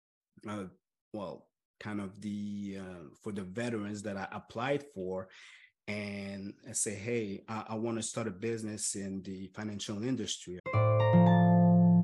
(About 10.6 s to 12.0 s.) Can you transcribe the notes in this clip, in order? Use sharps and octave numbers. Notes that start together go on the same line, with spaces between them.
C5
A2 D5
A#5
F3
A5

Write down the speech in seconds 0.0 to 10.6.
uh, well, kind of the uh, for the veterans that I applied for and I say, hey, I, I want to start a business in the financial industry.